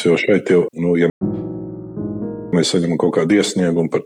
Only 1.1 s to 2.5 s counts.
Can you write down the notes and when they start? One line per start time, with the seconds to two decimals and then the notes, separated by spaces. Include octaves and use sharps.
1.21 A#1 G#2 E3 F#3
1.96 A#1 G#2 E3 G#3
2.21 A#3